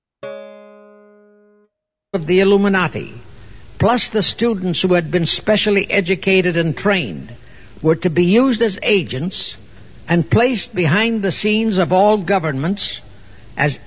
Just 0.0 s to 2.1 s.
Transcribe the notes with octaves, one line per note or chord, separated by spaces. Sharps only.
G#3 C#5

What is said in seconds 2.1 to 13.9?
of the Illuminati, plus the students who had been specially educated and trained, were to be used as agents and placed behind the scenes of all governments as